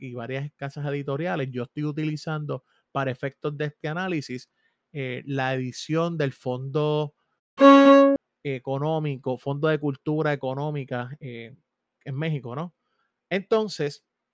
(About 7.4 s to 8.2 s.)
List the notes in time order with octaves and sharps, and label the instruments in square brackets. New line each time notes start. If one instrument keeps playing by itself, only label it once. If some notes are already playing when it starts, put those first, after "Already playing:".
[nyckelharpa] C#4 [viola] C#5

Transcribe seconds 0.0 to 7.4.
Y varias casas editoriales. Yo estoy utilizando para efectos de este análisis eh, la edición del Fondo